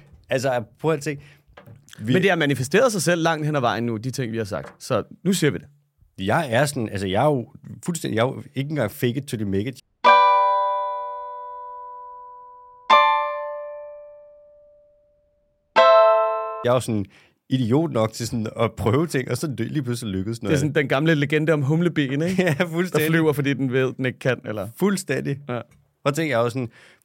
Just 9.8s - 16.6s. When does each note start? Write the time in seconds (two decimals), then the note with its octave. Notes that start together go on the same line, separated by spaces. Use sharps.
10.04 B4 D5 G5
12.90 D5 A5 C6
15.76 A4 C5 E5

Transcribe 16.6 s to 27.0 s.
Jeg er jo sådan idiot nok til sådan at prøve ting, og så lige pludselig lykkes noget. Det er sådan den gamle legende om humlebien, ikke? ja, Der fuldstændig. flyver, fordi den ved, den ikke kan, eller... Fuldstændig. Ja. Og tænker jeg jo sådan,